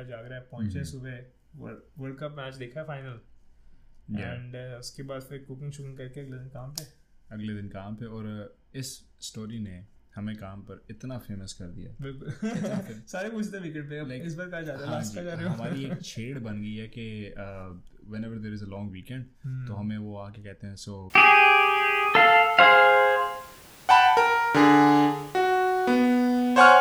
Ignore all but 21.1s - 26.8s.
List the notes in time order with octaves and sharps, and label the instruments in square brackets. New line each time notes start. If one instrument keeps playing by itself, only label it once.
[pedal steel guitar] G4 G#4
A4 F5
G#4 C5 F5
[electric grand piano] F#5 G5 A5 B5
A#4
D3 G#4
F#4
B3
C5 C#5 F#5 G#5 C#6 F6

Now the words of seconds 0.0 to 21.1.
है जाग रहा है पहुँचे हम्म। सुबह। वर्ल्ड कप मैच देखा फाइनल एंड उसके बाद फिर कुकिंग शुकिंग करके अगले दिन काम पे? अगले दिन काम पे? और इस स्टोरी ने हमें काम पर इतना फ़ेमस कर दिया। सारे पूछते हैं विकेट पे Like, इस बार कहा जा रहा है हाँ लास्ट का जा रहे हो? हमारी एक छेड़ बन गई है कि whenever there is a long weekend हम्म। तो हमें वो आके कहते हैं so